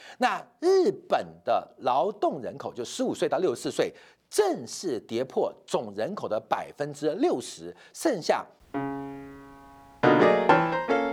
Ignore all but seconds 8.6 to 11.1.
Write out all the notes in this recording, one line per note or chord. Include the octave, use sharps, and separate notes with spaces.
C#3
B2 D3 A#3 D#4 F4 F#4
F#3 A3 A#3 G#4 D5 D#5
E3 C#5 G5 A5 C6 F6
C5 A#5
A#3 C#4 A4 F5